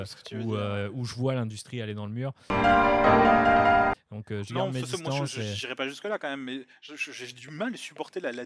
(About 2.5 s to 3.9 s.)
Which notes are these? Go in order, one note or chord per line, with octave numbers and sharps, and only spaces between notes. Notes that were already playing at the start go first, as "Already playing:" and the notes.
Already playing: A2 G3 A#3 D4 C6
F5
D5
A2 G3 A#3 D4 D#5
F5
F5
D#5
F5